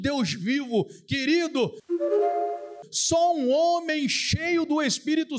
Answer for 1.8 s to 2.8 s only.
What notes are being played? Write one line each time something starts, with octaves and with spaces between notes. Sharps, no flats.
F4
D5
G#4
F5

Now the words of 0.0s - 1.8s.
Deus vivo. Querido,